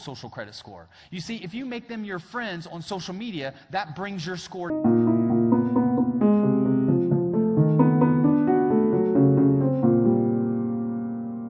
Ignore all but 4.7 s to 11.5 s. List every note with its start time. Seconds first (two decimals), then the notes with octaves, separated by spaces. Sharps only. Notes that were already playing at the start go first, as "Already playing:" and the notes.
Already playing: D#4
4.84 A#2
5.07 E4
5.30 A#2
5.52 B3
5.76 B3
5.98 B3
6.21 G#3
6.43 C3
6.65 C3
6.88 F3
7.11 F3
7.33 A3
7.57 D#3
7.79 B3
8.01 B3
8.24 D4
8.47 F#4
8.70 A3
8.92 F#3
9.15 C#3
9.37 C#3
9.60 C4
9.83 A#2
10.05 G3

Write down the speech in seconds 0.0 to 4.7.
social credit score. You see, if you make them your friends on social media, that brings your score